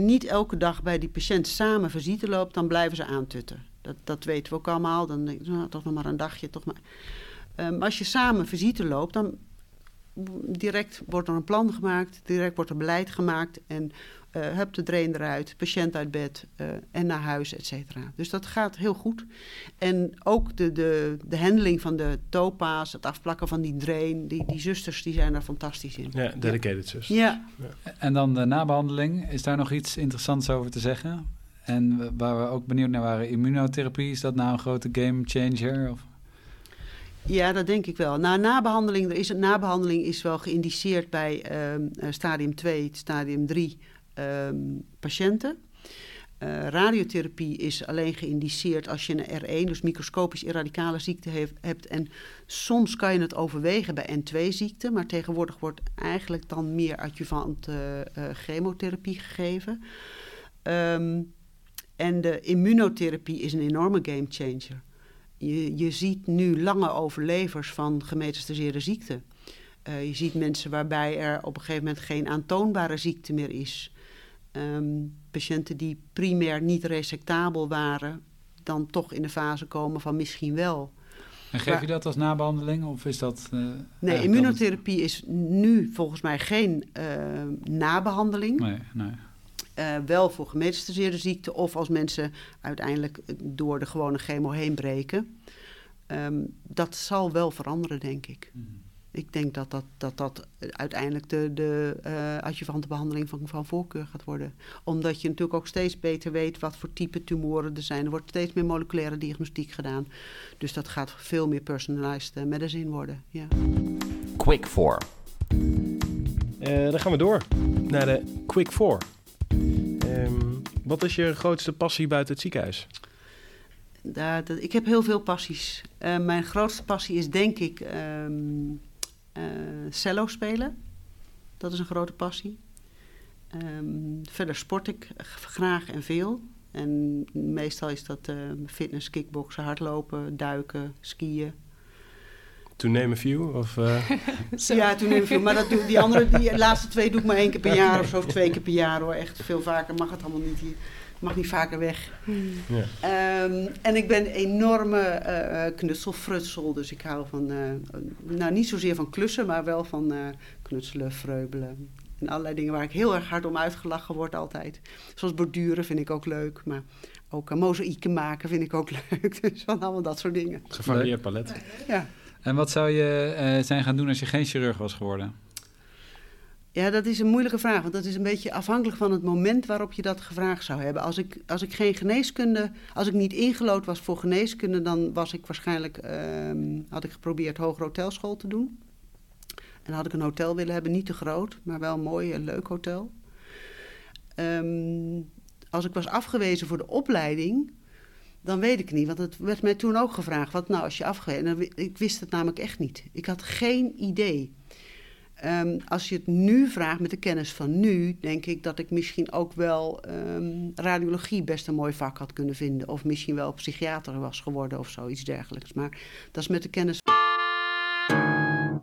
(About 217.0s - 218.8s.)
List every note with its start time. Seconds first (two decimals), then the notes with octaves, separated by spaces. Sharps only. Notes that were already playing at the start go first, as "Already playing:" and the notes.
217.08 F4 A4 D6
217.37 F4
218.10 D2 A2 D#3 G#5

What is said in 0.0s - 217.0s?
niet elke dag bij die patiënt samen visite loopt, dan blijven ze aantutten. Dat, dat weten we ook allemaal. Dan denk je, nou, toch nog maar een dagje. Toch maar. Maar als je samen visite loopt, dan direct wordt er een plan gemaakt, direct wordt er beleid gemaakt en uh, hup de drain eruit, patiënt uit bed uh, en naar huis, et cetera. Dus dat gaat heel goed. En ook de, de, de handling van de topa's, het afplakken van die drain, die, die zusters die zijn daar fantastisch in. Ja, dedicated ja. zusters. Ja. ja. En dan de nabehandeling, is daar nog iets interessants over te zeggen? En waar we ook benieuwd naar waren, immunotherapie, is dat nou een grote game changer? Of? Ja, dat denk ik wel. Na nabehandeling, er is, nabehandeling is wel geïndiceerd bij um, stadium 2, stadium 3 um, patiënten. Uh, radiotherapie is alleen geïndiceerd als je een R1, dus microscopisch irradicale ziekte hebt. En soms kan je het overwegen bij N2-ziekte, maar tegenwoordig wordt eigenlijk dan meer adjuvant uh, chemotherapie gegeven. Um, en de immunotherapie is een enorme gamechanger. Je, je ziet nu lange overlevers van gemetastaseerde ziekte. Uh, je ziet mensen waarbij er op een gegeven moment geen aantoonbare ziekte meer is. Um, patiënten die primair niet resectabel waren, dan toch in de fase komen van misschien wel. En geef je dat als nabehandeling of is dat... Uh, nee, immunotherapie is nu volgens mij geen uh, nabehandeling. Nee, nee. Uh, wel voor gemetastaseerde ziekte of als mensen uiteindelijk door de gewone chemo heen breken. Um, dat zal wel veranderen, denk ik. Mm. Ik denk dat dat, dat, dat uiteindelijk de, de uh, adjuvante behandeling van, van voorkeur gaat worden. Omdat je natuurlijk ook steeds beter weet wat voor type tumoren er zijn. Er wordt steeds meer moleculaire diagnostiek gedaan. Dus dat gaat veel meer personalized medicine worden. Ja. Quick 4. Uh, dan gaan we door naar de Quick 4. Um, wat is je grootste passie buiten het ziekenhuis? Daar, dat, ik heb heel veel passies. Uh, mijn grootste passie is denk ik um, uh, cello spelen. Dat is een grote passie. Um, verder sport ik graag en veel. En meestal is dat uh, fitness, kickboksen, hardlopen, duiken, skiën. To name a few? Of, uh... ja, to name a few. Maar dat doe, die andere, die laatste twee doe ik maar één keer per jaar of zo. Of twee keer per jaar hoor. Echt veel vaker mag het allemaal niet hier. Mag niet vaker weg. Ja. Um, en ik ben een enorme uh, knutselfrutsel. Dus ik hou van, uh, nou niet zozeer van klussen, maar wel van uh, knutselen, vreubelen. En allerlei dingen waar ik heel erg hard om uitgelachen word altijd. Zoals borduren vind ik ook leuk. Maar ook mozaïeken maken vind ik ook leuk. Dus van allemaal dat soort dingen. Gevarieerd palet. Ja. En wat zou je uh, zijn gaan doen als je geen chirurg was geworden? Ja, dat is een moeilijke vraag. Want dat is een beetje afhankelijk van het moment waarop je dat gevraagd zou hebben. Als ik, als ik geen geneeskunde, als ik niet ingelood was voor geneeskunde, dan was ik waarschijnlijk, um, had ik geprobeerd hogere hotelschool te doen. En had ik een hotel willen hebben, niet te groot, maar wel een mooi en leuk hotel. Um, als ik was afgewezen voor de opleiding, dan weet ik niet. Want het werd mij toen ook gevraagd, wat nou als je afgewezen... En ik wist het namelijk echt niet. Ik had geen idee. Um, als je het nu vraagt met de kennis van nu, denk ik dat ik misschien ook wel um, radiologie best een mooi vak had kunnen vinden. Of misschien wel psychiater was geworden of zoiets dergelijks. Maar dat is met de kennis